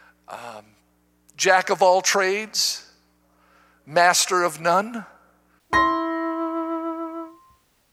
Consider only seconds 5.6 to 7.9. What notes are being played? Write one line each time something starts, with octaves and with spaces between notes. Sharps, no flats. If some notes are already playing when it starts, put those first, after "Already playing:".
E4 C6 A#6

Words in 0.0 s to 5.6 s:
um, jack of all trades, master of none.